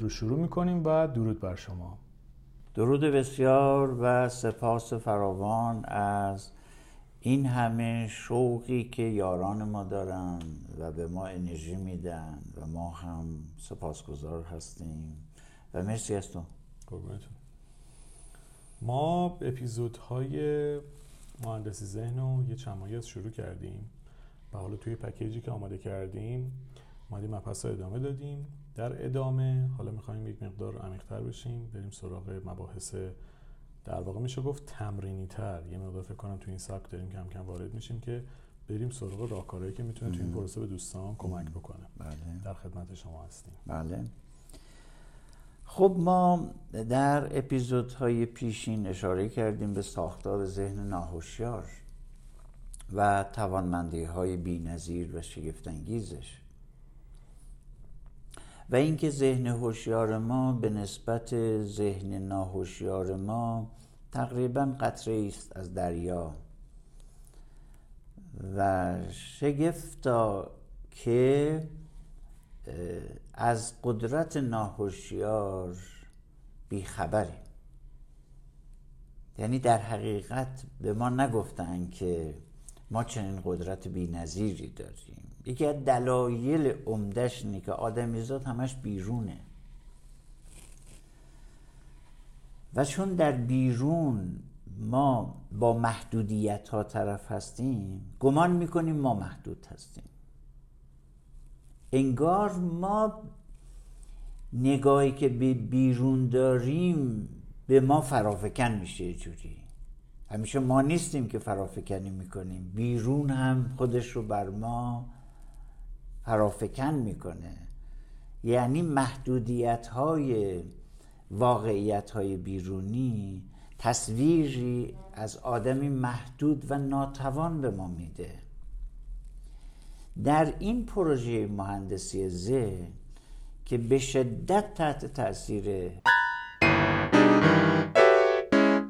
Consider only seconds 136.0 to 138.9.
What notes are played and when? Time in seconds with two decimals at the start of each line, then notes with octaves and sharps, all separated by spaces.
136.06 A#5 B5 F#6 G#6 A6
136.61 G1 D#2 E4 C7 D#7
137.12 B2 G3 D4 D#4 G#4 D5
137.41 G2 D#3 E3 G3
137.95 F#4 G4 A4 B4 C#5 E5
138.52 G#3 C#4 E4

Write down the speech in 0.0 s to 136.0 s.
رو شروع می‌کنیم و درود بر شما. درود بسیار و سپاس فراوان از این همه شوقی که یاران ما دارن و به ما انرژی میدن و ما هم سپاسگزار هستیم. و مرسی از تو. ما اپیزودهای مهندسی ذهن رو یه چمایی از شروع کردیم. و حالا توی پکیجی که آماده کردیم مادی مپس ادامه دادیم. در ادامه حالا می‌خوایم یک مقدار عمیقتر بشیم بریم سراغ مباحث. در واقع میشه گفت تمرینی تر یه مقدار فکر کنم تو این سبک داریم کم کم وارد میشیم که بریم سراغ راهکارهایی که می‌تونه تو این پروسه به دوستان کمک بکنه. بله. در خدمت شما هستیم. بله. خب ما در اپیزودهای پیشین اشاره کردیم به ساختار ذهن ناهوشیار و توانمندی های بینظیر و شگفتانگیزش. و اینکه ذهن هوشیار ما به نسبت ذهن ناهوشیار ما تقریبا قطره است از دریا. و شگفتا که از قدرت ناهوشیار بیخبریم. یعنی در حقیقت به ما نگفتن که ما چنین قدرت بینظیری داریم. یکی از دلایل عمدش اینه که آدمیزاد همش بیرونه. و چون در بیرون ما با محدودیت ها طرف هستیم گمان می‌کنیم ما محدود هستیم. انگار ما نگاهی که به بیرون داریم به ما فرافکن میشه جوری. همیشه ما نیستیم که فرافکنی می‌کنیم. بیرون هم خودش رو بر ما فرافکن می‌کنه. یعنی محدودیت های واقعیت های بیرونی تصویری از آدمی محدود و ناتوان به ما میده. در این پروژه مهندسی ذهن که به شدت تحت تاثیر